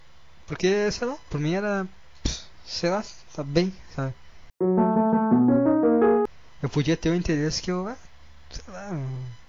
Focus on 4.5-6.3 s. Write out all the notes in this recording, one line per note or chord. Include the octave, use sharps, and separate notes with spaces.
F#3
A3
A3
A3
B2
C#4
D#4
A#3
G#4